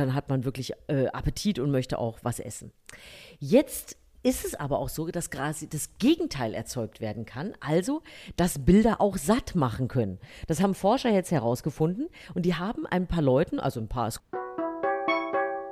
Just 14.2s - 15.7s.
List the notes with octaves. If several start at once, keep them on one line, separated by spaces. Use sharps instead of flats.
F#4 B4
E4
G4 C#5
E4 C#6
G4 C#5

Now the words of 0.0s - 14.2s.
dann hat man wirklich äh, Appetit und möchte auch was essen. Jetzt ist es aber auch so, dass quasi das Gegenteil erzeugt werden kann, also dass Bilder auch satt machen können. Das haben Forscher jetzt herausgefunden und die haben ein paar Leuten, also ein paar ist